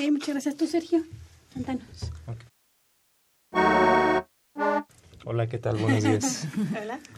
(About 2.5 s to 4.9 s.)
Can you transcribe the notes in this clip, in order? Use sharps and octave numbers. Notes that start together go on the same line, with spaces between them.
D#2 F#3 A3 D#4 F#4 C#6
G#3 D4